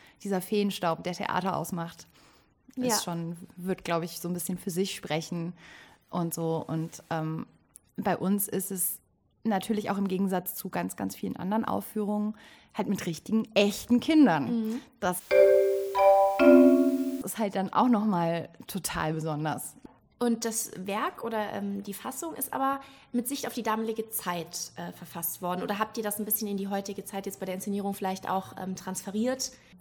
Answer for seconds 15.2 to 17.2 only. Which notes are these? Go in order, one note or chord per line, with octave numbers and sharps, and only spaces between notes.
G4 C5 D5
D5 G5 B5
C4 C#4 F4 D5 E5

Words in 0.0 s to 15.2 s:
dieser Feenstaub der Theater ausmacht. Ist ja. schon, wird, glaube ich, so ein bisschen für sich sprechen und so. Und ähm, bei uns ist es natürlich auch im Gegensatz zu ganz, ganz vielen anderen Aufführungen halt mit richtigen, echten Kindern. Mhm. Das